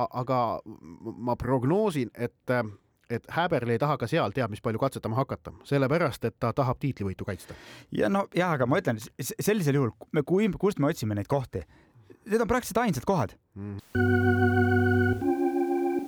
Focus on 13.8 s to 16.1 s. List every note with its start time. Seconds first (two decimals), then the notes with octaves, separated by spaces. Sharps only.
13.95 G2 B3 F#4 F#5 F#6
15.21 C#4 F4 G5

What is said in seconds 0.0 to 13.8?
aga ma prognoosin, et et Häberli ei taha ka seal teab mis palju katsetama hakata, sellepärast et ta tahab tiitlivõitu kaitsta. ja no jah, aga ma ütlen sellisel juhul, kui, kust me otsime neid kohti, need on praktiliselt ainsad kohad mm. -hmm.